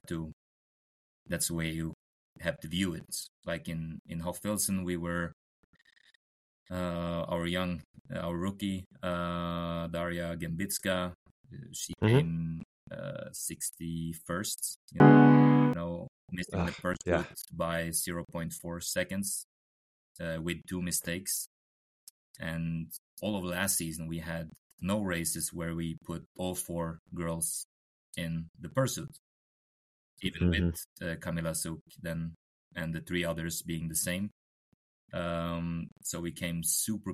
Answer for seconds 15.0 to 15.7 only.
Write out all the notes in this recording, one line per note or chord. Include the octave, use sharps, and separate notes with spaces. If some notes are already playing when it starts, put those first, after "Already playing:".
Already playing: D3 G#3 B3 F#4